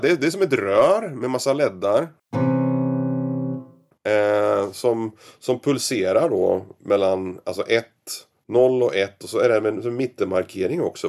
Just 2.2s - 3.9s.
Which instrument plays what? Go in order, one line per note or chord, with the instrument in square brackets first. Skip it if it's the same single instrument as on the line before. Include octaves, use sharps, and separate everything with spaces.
[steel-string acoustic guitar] C3 E3 C#4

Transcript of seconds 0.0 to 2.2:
Det är, det är som ett rör med massa leddar.